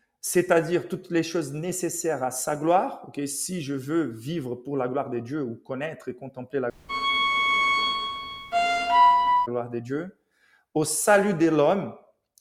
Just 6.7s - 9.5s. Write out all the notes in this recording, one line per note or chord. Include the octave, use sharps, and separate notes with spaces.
C#6
F5
B5